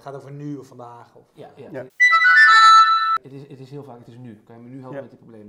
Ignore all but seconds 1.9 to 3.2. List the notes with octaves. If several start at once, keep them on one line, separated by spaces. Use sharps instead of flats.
B6
E6
F#6
A6
E6